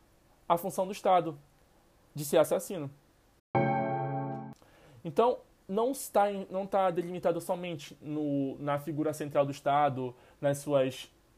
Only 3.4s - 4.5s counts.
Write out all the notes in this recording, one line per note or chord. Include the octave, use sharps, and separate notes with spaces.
C#3 F3 A3 C#4 G5 C#7